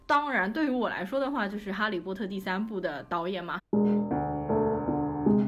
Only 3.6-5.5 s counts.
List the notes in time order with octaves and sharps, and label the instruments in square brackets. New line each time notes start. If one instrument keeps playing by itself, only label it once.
[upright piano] E1 [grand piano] G#3
[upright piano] D2
[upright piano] E1 [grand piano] A3
[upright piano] D3
[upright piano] C3 [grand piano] G#3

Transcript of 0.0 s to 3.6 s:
当然，对于我来说的话，就是《哈利波特》第三部的导演嘛。